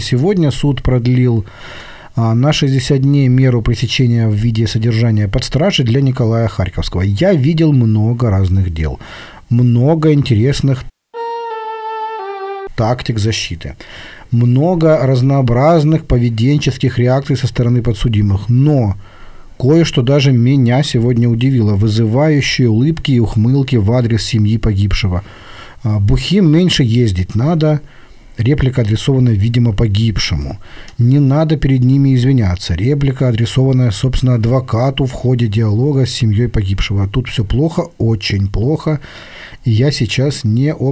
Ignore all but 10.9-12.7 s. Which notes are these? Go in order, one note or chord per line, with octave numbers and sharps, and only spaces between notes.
A#4
A4
G4